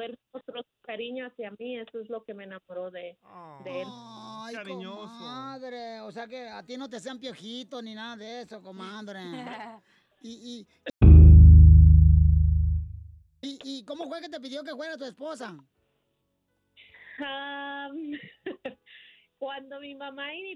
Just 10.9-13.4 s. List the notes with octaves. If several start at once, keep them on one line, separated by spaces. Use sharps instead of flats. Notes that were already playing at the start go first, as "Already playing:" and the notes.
G#1 D#2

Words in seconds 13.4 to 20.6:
y, y cómo fue que te pidió que fuera tu esposa? Am, cuando mi mamá y mi